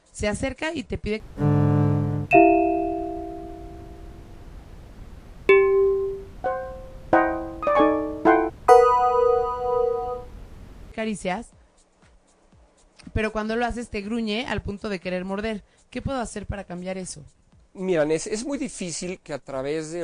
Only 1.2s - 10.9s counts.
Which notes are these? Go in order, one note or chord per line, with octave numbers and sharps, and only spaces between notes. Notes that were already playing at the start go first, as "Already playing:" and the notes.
G#2 D3
E4 G4 E5 F5 D#7 E7
G4
C5 F#5
E4 C5 D#5 F#5 G5 A#5
D5 D#6
D#4 A4 D5 G#5 C#6
E4 F4 A4 F#5 G5 C6
A#4 B4 F#5 B5 D#6